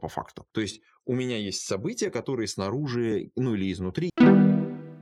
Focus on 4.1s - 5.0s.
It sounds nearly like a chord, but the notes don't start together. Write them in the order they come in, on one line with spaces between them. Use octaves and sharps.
E4 B3 D#3 G3